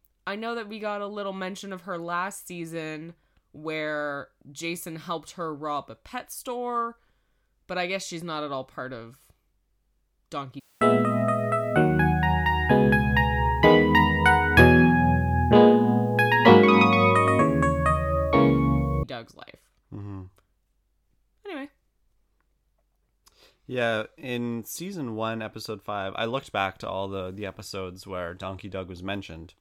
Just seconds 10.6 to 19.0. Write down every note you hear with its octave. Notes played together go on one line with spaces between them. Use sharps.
A#2 G#3 B3 E5
D#5
D#5
E5
D#2 D#3 F#3 F#5
G#5
A#5
A#5
C#2 B2 G#3 B3 G#5
G#5
A#5
E2 D#3 G#3 B3 B5
A#5
F#5
E2 B2 F#3 G#5
A#2 G#3 B3
G#5
A#5
G#2 F#3 A#3 C#4 B5
C#6
D#6
D#6
C#6
D#5
D#5
D#2 C#3 E3 C#5
C#5
D#5
C#2 C#3 E3 A#3 C#4 C#6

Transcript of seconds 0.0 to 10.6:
I know that we got a little mention of her last season where Jason helped her rob a pet store, but I guess she's not at all part of Donkey